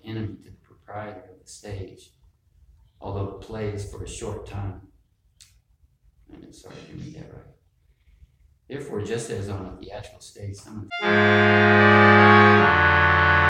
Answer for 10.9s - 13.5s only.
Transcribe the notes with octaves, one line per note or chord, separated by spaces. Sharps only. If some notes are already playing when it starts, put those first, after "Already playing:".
Already playing: F5
G#2 F3 G#3
D5
C#5
F2 D3 F#3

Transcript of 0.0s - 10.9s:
enemy to the proprietor of the stage, although the play is for a short time. I'm sorry, I didn't read that right. Therefore, just as on a theatrical stage, someone